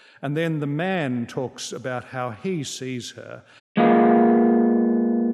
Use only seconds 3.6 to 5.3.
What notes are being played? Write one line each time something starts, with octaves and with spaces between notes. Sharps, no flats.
G#3 A#3 B3 F4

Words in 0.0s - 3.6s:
and then the man talks about how he sees her.